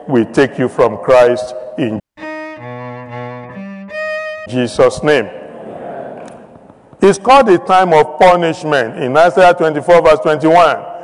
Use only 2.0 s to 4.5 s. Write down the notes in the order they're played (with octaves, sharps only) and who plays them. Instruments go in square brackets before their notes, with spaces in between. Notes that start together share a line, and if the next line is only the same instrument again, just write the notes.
[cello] D#4
B2
B2
G3
D#5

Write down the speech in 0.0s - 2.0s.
will take you from Christ in